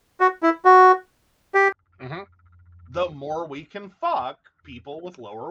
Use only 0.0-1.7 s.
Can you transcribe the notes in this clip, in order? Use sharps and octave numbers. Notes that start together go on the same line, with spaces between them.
F#4
E4
F#4
G4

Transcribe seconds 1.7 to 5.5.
Mm-hmm. the more we can fuck people with lower